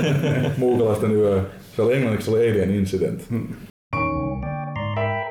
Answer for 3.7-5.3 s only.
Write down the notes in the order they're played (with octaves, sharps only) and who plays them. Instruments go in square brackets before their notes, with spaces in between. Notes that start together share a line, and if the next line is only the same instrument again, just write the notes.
[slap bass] E2 G2 A#2 [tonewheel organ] D#3 C#4 [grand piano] C#6 D7
[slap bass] C2
[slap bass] D3 A#3 [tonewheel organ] D5 G5
[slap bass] G#2 [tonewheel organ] D5 A#5 C6
[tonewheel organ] A#4 G5 B5 [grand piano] E5